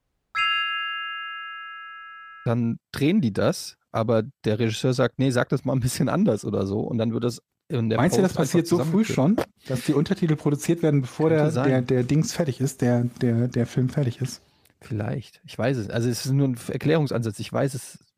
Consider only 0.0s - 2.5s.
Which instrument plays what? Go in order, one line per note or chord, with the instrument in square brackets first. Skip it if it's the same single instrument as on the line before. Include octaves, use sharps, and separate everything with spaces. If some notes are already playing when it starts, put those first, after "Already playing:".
[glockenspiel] E6 G#6 C7 D#7 F7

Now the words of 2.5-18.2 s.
dann drehen die das, aber der Regisseur sagt, nee, sag das mal ein bisschen anders oder so. Und dann wird das Meinst du, das passiert so früh schon, dass die Untertitel produziert werden, bevor der, der, der Dings fertig ist, der, der, der Film fertig ist? Vielleicht. Ich weiß es. Also es ist nur ein Erklärungsansatz. Ich weiß es,